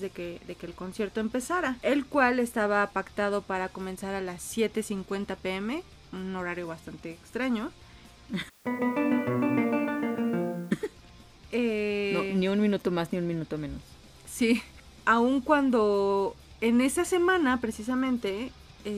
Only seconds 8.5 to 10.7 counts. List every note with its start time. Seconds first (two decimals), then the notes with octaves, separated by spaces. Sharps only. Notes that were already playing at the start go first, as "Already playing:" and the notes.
8.67 B3
8.82 B3
8.96 D4
9.12 B3
9.27 B2
9.42 D4
9.57 A#3
9.72 D4
9.88 D4
10.03 A#3
10.18 A#3
10.33 F3